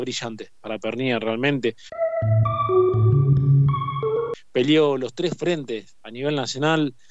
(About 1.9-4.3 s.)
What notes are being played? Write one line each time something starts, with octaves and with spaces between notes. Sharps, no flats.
E5
A2
D6
F#4
A2
C#3
C#3
C#6
A4
A#4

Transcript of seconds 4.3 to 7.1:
peleó los tres frentes a nivel nacional